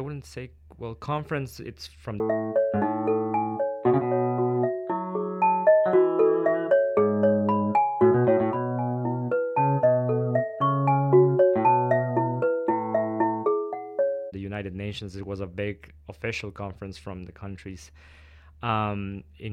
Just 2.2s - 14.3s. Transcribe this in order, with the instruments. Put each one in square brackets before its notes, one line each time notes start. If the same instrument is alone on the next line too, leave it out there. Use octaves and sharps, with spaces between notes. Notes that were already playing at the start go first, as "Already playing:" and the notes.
Already playing: [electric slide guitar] A2 [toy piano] A4
[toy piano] E5
C#5
[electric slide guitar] G#2
[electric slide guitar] A2 [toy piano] D#4
[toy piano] A4
G#5
C#5
[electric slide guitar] B2 [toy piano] F#4
[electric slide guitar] C#3
B2
[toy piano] C#5
F#4
E5
[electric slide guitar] F#3 [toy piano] E4
[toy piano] G#4
A5
D#5
[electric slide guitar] F#3
[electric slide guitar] E3 [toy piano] F#4
[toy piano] A4
E5
C#5
[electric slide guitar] G#2 [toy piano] G#4
[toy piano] C#5
B5
G#5
[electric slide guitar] A2 [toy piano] F#4
[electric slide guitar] B2
[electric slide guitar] A2 [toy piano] C#5
[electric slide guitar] A2
[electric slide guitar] B2 [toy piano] B5
[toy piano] G#5
E4
B4
[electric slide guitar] C#3 [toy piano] A5
[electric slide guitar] B2 [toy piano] D#5
[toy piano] A4
E5
[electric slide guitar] C#3 [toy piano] C#6
[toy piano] G#5
F#4
C#5
[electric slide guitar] A2
[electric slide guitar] B2 [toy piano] A5
[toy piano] E5
E4
B4
[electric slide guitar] A2 [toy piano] E4
[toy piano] E5
E4
G#4
F#5
C#5